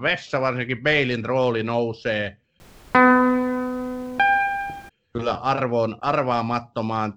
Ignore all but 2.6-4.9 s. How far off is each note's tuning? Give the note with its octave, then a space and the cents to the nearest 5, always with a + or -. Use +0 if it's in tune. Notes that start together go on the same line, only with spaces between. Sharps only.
B3 +30
G5 +25